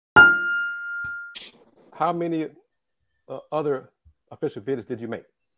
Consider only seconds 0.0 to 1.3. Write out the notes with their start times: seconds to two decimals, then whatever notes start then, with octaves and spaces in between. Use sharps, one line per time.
0.16 F6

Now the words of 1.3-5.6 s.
How many uh, other official visits did you make?